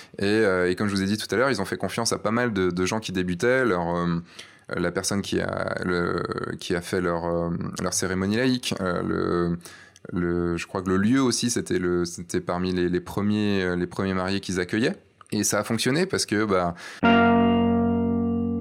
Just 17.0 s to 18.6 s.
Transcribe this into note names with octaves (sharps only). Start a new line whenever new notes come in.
F#2 A#3 F5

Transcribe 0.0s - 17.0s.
Et, euh, et, comme je vous ai dit tout à l'heure, ils ont fait confiance à pas mal de, de gens qui débutaient. Leur, euh, la personne qui a, qui a fait leur, euh, leur cérémonie laïque, euh, le, le, je crois que le lieu aussi, c'était parmi les, les, premiers, les premiers mariés qu'ils accueillaient. Et ça a fonctionné parce que, bah,